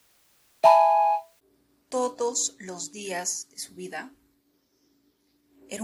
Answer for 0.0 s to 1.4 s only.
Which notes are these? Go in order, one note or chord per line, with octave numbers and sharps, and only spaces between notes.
E5 G#5 A5 B5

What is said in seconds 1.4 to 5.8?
todos los días de su vida. Era